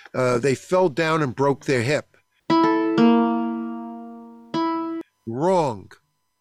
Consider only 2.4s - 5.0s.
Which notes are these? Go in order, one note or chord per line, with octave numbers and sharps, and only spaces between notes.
E4
A4
A#3
E4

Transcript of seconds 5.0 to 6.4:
Wrong.